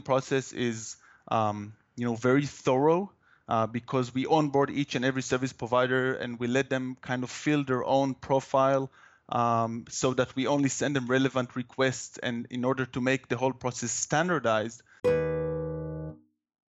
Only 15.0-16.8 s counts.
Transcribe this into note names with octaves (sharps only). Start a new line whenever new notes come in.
D#2 B4